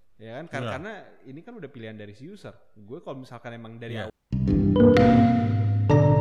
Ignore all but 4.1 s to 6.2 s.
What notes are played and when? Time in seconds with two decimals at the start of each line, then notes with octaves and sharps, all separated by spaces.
4.32 C2
4.48 G#1 E2 G2
4.76 A#3 B4
4.97 B2 C4 F5
5.16 G#2
5.90 B2 D3 A4 D5 A#5